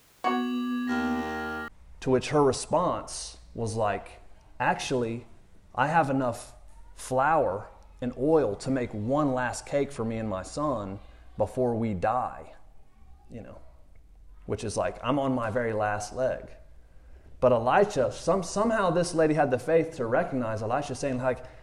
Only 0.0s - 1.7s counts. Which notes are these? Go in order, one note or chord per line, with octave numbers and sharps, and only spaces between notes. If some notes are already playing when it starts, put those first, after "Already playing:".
B3 F#4 D6 G#6 F#7
D#2 F6 A#6